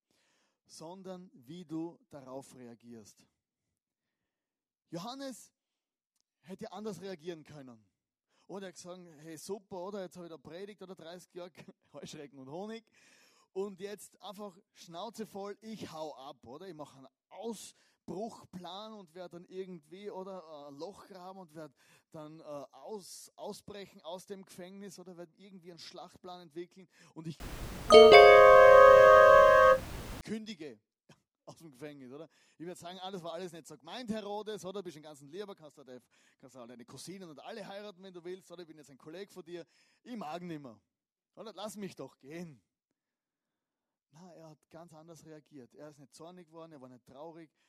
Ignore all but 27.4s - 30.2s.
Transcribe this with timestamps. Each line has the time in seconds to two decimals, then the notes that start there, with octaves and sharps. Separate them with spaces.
27.90 A#3 A4 D#5 D#6
28.12 G#4 C5 C#5 D#5 F5 C#7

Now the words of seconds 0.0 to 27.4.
sondern wie du darauf reagierst. Johannes hätte anders reagieren können. Oder gesagt, hey super, oder jetzt habe ich da predigt oder 30 Jahre Heuschrecken und Honig und jetzt einfach Schnauze voll, ich hau ab, oder? Ich mache einen Ausbruchplan und werde dann irgendwie oder ein Loch graben und werde dann äh, aus, ausbrechen aus dem Gefängnis oder werde irgendwie einen Schlachtplan entwickeln und ich